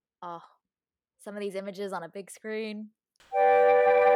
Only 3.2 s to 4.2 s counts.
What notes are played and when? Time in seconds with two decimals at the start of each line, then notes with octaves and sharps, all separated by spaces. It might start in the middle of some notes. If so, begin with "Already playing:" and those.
3.33 B4 D5 G5